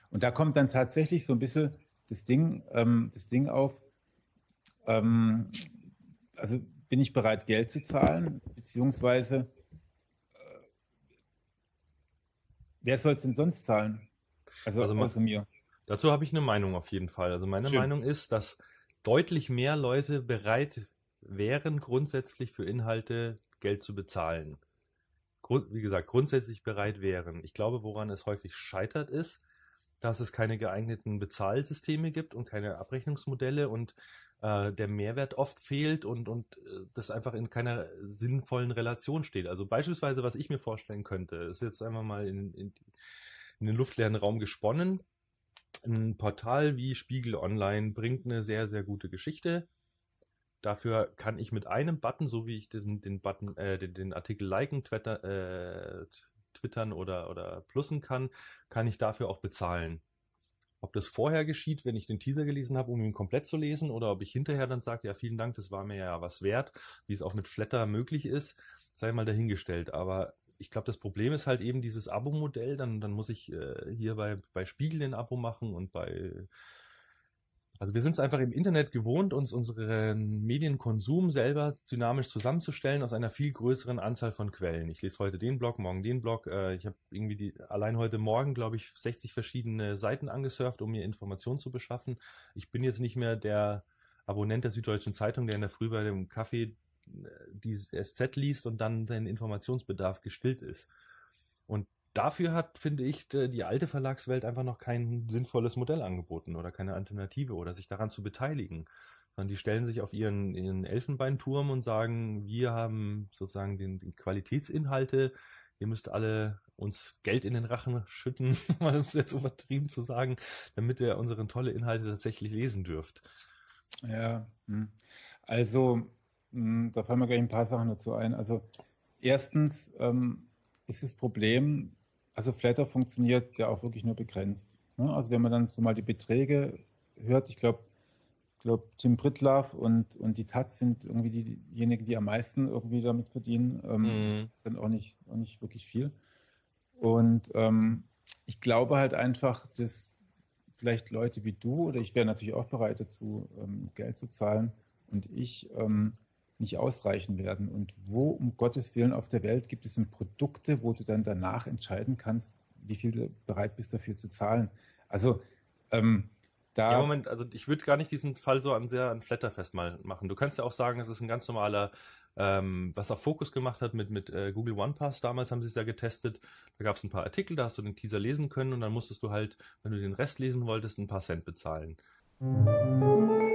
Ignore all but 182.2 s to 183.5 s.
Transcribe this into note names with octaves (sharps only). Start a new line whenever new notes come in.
C3
G#2
D5
C3
G#4
A3
A4
C#7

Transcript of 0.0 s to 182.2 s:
Und da kommt dann tatsächlich so ein bisschen das Ding, ähm, das Ding auf, ähm, also bin ich bereit, Geld zu zahlen, beziehungsweise äh, wer soll es denn sonst zahlen? Also, also außer mir. Dazu habe ich eine Meinung auf jeden Fall. Also meine Schön. Meinung ist, dass deutlich mehr Leute bereit wären grundsätzlich für Inhalte Geld zu bezahlen. Grund, wie gesagt, grundsätzlich bereit wären. Ich glaube, woran es häufig scheitert, ist, dass es keine geeigneten Bezahlsysteme gibt und keine Abrechnungsmodelle und äh, der Mehrwert oft fehlt und, und äh, das einfach in keiner sinnvollen Relation steht. Also beispielsweise, was ich mir vorstellen könnte, ist jetzt einmal mal in, in, in den luftleeren Raum gesponnen. Ein Portal wie Spiegel Online bringt eine sehr, sehr gute Geschichte Dafür kann ich mit einem Button, so wie ich den, den Button, äh, den, den Artikel liken, twitter, äh, twittern oder, oder plussen kann, kann ich dafür auch bezahlen. Ob das vorher geschieht, wenn ich den Teaser gelesen habe, um ihn komplett zu lesen, oder ob ich hinterher dann sage, ja, vielen Dank, das war mir ja was wert, wie es auch mit Flatter möglich ist, sei mal dahingestellt. Aber ich glaube, das Problem ist halt eben dieses Abo-Modell. Dann, dann muss ich äh, hier bei, bei Spiegel ein Abo machen und bei also wir sind es einfach im Internet gewohnt, uns unseren Medienkonsum selber dynamisch zusammenzustellen aus einer viel größeren Anzahl von Quellen. Ich lese heute den Blog, morgen den Blog. Äh, ich habe irgendwie die, allein heute Morgen, glaube ich, 60 verschiedene Seiten angesurft, um mir Informationen zu beschaffen. Ich bin jetzt nicht mehr der Abonnent der Süddeutschen Zeitung, der in der Früh bei dem Kaffee äh, die SZ liest und dann den Informationsbedarf gestillt ist. Und dafür hat, finde ich, die alte Verlagswelt einfach noch kein sinnvolles Modell angeboten oder keine Alternative oder sich daran zu beteiligen. Sondern die stellen sich auf ihren, ihren Elfenbeinturm und sagen, wir haben sozusagen den, den Qualitätsinhalte, ihr müsst alle uns Geld in den Rachen schütten, um es jetzt übertrieben zu sagen, damit ihr unsere tolle Inhalte tatsächlich lesen dürft. Ja, hm. also hm, da fallen mir gleich ein paar Sachen dazu ein. Also erstens, ähm, ist das Problem, also Flatter funktioniert ja auch wirklich nur begrenzt. Ne? Also wenn man dann so mal die Beträge hört, ich glaube, glaube, Tim Pritlove und, und die Taz sind irgendwie diejenigen, die am meisten irgendwie damit verdienen. Ähm, mhm. Das ist dann auch nicht, auch nicht wirklich viel. Und ähm, ich glaube halt einfach, dass vielleicht Leute wie du oder ich wäre natürlich auch bereit dazu, ähm, Geld zu zahlen und ich ähm, nicht ausreichen werden. Und wo um Gottes Willen auf der Welt gibt es denn Produkte, wo du dann danach entscheiden kannst, wie viel du bereit bist dafür zu zahlen? Also ähm, da ja, Moment, also ich würde gar nicht diesen Fall so an sehr an Flatterfest mal machen. Du kannst ja auch sagen, es ist ein ganz normaler, ähm, was auch Fokus gemacht hat mit, mit äh, Google OnePass. Damals haben sie es ja getestet. Da gab es ein paar Artikel, da hast du den Teaser lesen können und dann musstest du halt, wenn du den Rest lesen wolltest, ein paar Cent bezahlen.